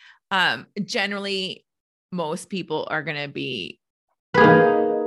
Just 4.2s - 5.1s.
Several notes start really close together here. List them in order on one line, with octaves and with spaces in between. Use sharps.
B4 G#4 A#3 D#4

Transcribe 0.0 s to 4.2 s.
um generally most people are going to be